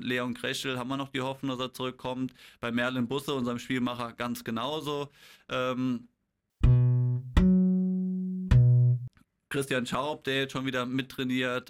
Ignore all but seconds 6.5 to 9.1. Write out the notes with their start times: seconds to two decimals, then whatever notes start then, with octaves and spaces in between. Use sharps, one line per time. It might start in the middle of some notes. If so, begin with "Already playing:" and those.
6.63 B2
7.37 F#3
8.51 B2